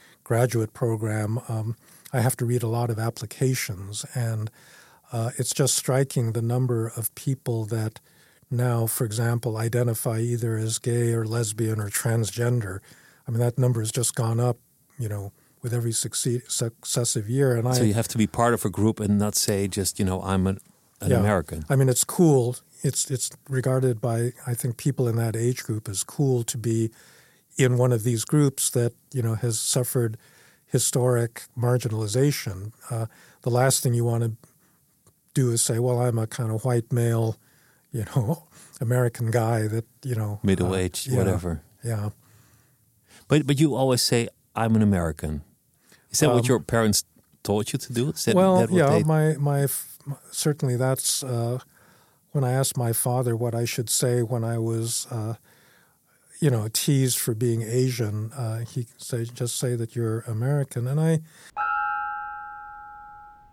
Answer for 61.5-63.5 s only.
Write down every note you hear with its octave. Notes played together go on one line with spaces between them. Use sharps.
G#5 E6 F6 G6